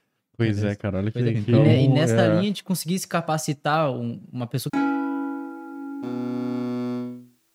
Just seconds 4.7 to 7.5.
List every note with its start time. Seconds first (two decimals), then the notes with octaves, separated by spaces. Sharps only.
4.73 C#4 E4 B4
6.03 B2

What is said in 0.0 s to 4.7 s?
Pois Beleza. é, cara, olha que, é. que- Então, e, ne- e nessa é- linha de conseguir se capacitar, um- uma pessoa